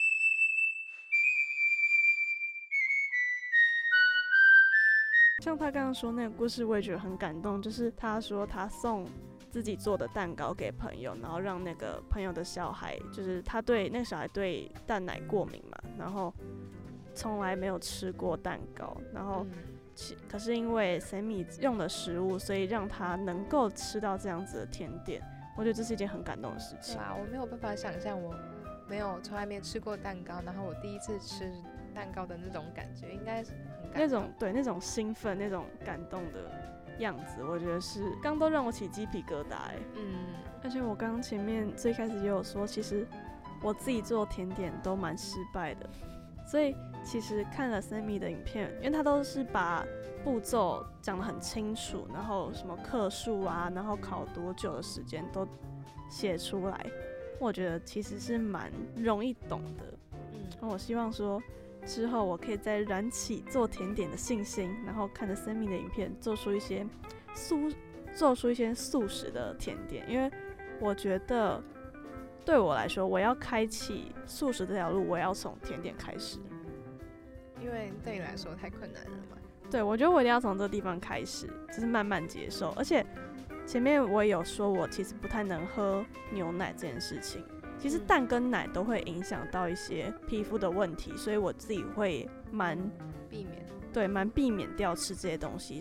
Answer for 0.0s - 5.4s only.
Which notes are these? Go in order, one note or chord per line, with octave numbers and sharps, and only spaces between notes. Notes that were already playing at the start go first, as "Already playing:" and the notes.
Already playing: E7
D7
D#7
D7
C#7
C7
C#7
B6
A#6
F#6
G6
A6
A#6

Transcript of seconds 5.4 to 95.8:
像他刚刚说那个故事，我也觉得很感动，就是他说他送。自己做的蛋糕给朋友，然后让那个朋友的小孩，就是他对那个小孩对蛋奶过敏嘛，然后从来没有吃过蛋糕，然后 其可是因为 Sammy 用的食物，所以让他能够吃到这样子的甜点，我觉得这是一件很感动的事情。啊，我没有办法想象我没有从来没吃过蛋糕，然后我第一次吃蛋糕的那种感觉，应该是很那种对那种兴奋、那种感动的样子，我觉得是刚都让我起鸡皮疙瘩哎。嗯，而且我刚刚前面最开始也有说，其实我自己做甜点都蛮失败的，所以 其实看了 Sammy 的影片，因为他都是把 步骤讲得很清楚，然后什么克数啊，然后烤多久的时间都写出来，我觉得其实是蛮容易懂的。嗯，那我希望说。之后我可以再燃起做甜点的信心，然后看着 Sammy 的影片，做出一些 素，做出一些素食的甜点。因为我觉得对我来说，我要开启素食这条路，我要从甜点开始。因为对你来说太困难了嘛？对，我觉得我一定要从这个地方开始，就是慢慢接受。而且前面我也有说，我其实不太能喝牛奶这件事情。其实蛋跟奶都会影响到一些皮肤的问题，所以我自己会蛮避免，对，蛮避免掉吃这些东西。